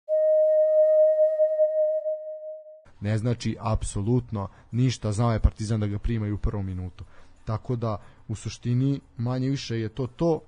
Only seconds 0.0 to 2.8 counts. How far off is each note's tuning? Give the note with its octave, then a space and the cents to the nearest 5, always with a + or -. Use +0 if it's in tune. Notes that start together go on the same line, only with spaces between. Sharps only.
D#5 -5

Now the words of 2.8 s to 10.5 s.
ne znači apsolutno ništa, znao je Partizan da ga primaju u prvom minutu. Tako da u suštini manje više je to to.